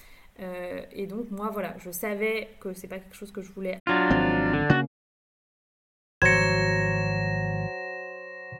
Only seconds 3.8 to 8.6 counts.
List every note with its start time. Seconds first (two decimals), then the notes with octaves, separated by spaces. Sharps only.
3.87 F#3 D4 F4
4.10 G#1 F3 C4
4.53 D3
4.70 C#3 A#3 F#4
6.22 G#1 F3 F#3 C5 G#6 A#6 C#7 E7